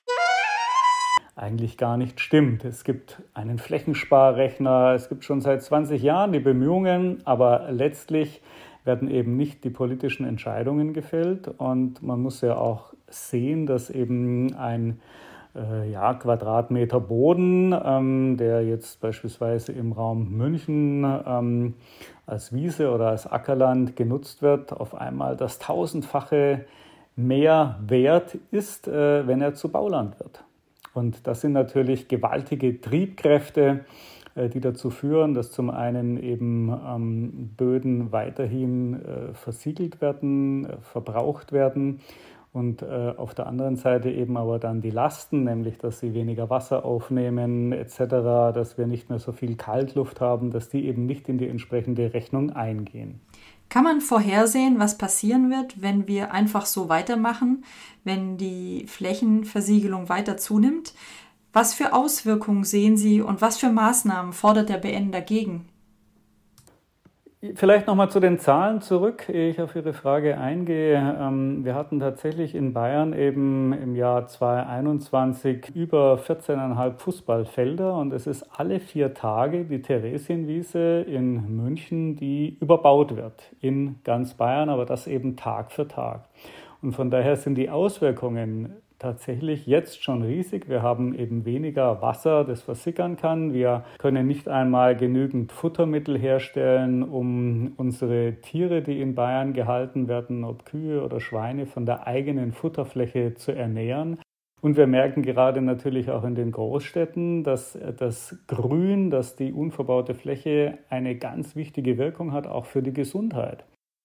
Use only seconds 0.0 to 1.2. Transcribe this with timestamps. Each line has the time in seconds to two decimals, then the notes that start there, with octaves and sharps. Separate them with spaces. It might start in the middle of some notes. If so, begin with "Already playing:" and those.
0.08 B4
0.17 F5
0.28 F#5
0.38 G5
0.44 A5
0.47 G#5
0.57 A#5
0.68 B5
0.75 C6
0.82 B5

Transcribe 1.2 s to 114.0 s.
eigentlich gar nicht stimmt. Es gibt einen Flächensparrechner, es gibt schon seit 20 Jahren die Bemühungen, aber letztlich werden eben nicht die politischen Entscheidungen gefällt und man muss ja auch sehen, dass eben ein äh, ja, Quadratmeter Boden, ähm, der jetzt beispielsweise im Raum München ähm, als Wiese oder als Ackerland genutzt wird, auf einmal das tausendfache mehr wert ist, äh, wenn er zu Bauland wird. Und das sind natürlich gewaltige Triebkräfte äh, die dazu führen, dass zum einen eben ähm, Böden weiterhin äh, versiegelt werden, äh, verbraucht werden und auf der anderen Seite eben aber dann die Lasten, nämlich dass sie weniger Wasser aufnehmen etc., dass wir nicht mehr so viel Kaltluft haben, dass die eben nicht in die entsprechende Rechnung eingehen. Kann man vorhersehen, was passieren wird, wenn wir einfach so weitermachen, wenn die Flächenversiegelung weiter zunimmt? Was für Auswirkungen sehen Sie und was für Maßnahmen fordert der BN dagegen? Vielleicht nochmal zu den Zahlen zurück, ehe ich auf Ihre Frage eingehe. Ähm, wir hatten tatsächlich in Bayern eben im Jahr 2021 über 14,5 Fußballfelder und es ist alle vier Tage die Theresienwiese in München, die überbaut wird in ganz Bayern, aber das eben Tag für Tag. Und von daher sind die Auswirkungen tatsächlich jetzt schon riesig. Wir haben eben weniger Wasser, das versickern kann. Wir können nicht einmal genügend Futtermittel herstellen, um unsere Tiere, die in Bayern gehalten werden, ob Kühe oder Schweine, von der eigenen Futterfläche zu ernähren. Und wir merken gerade natürlich auch in den Großstädten, dass das Grün, dass die unverbaute Fläche eine ganz wichtige Wirkung hat, auch für die Gesundheit.